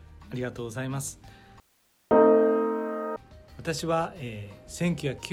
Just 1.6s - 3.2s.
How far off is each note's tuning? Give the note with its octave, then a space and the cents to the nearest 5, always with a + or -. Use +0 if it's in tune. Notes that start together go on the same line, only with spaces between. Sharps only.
A3 +40 C4 +10 D#4 +0